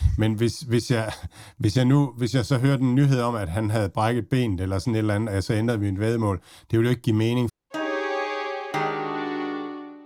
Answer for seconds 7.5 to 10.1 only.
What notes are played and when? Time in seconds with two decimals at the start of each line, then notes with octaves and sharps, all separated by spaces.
7.74 D#4 G4 G#4 C#5
8.74 D#3 G#3 D4 F#4 G4